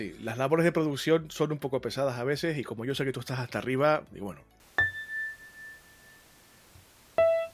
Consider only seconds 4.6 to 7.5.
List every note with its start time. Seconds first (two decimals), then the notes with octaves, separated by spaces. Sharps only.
4.78 A6
7.18 E5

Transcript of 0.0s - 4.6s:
Sí, las labores de producción son un poco pesadas a veces y como yo sé que tú estás hasta arriba, y bueno.